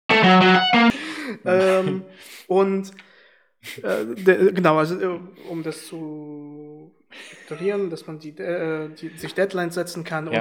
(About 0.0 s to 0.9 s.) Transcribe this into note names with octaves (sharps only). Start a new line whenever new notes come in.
A3
F#3
F#3
F#5
A#3